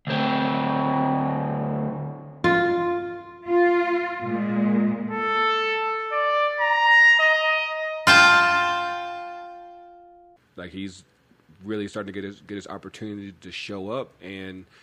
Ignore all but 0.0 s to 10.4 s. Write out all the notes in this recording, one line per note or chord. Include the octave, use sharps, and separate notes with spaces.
D2 C4
F4
F4
A#2 G#3
A4
D5
A#5
D#5
F4 G5 A5